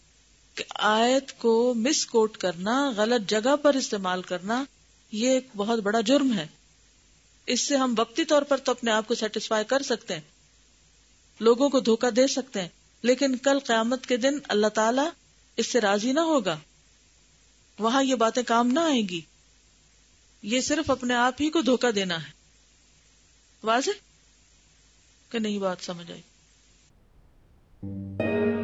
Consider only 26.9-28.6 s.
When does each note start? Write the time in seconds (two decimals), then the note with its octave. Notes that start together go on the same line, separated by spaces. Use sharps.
27.83 G2
28.20 G#3 A#3 D#5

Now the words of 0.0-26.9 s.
کہ آیت کو مس کوٹ کرنا، غلط جگہ پر استعمال کرنا، یہ ایک بہت بڑا جرم ہے۔ اس سے ہم وقتی طور پر تو اپنے آپ کو سیٹسفائی کر سکتے ہیں، لوگوں کو دھوکا دے سکتے ہیں، لیکن کل قیامت کے دن اللہ تعالی اس سے راضی نہ ہوگا۔ وہاں یہ باتیں کام نہ آئیں گی۔ یہ صرف اپنے آپ ہی کو دھوکا دینا ہے۔ واضح؟ کہ نہیں بات سمجھ آئی۔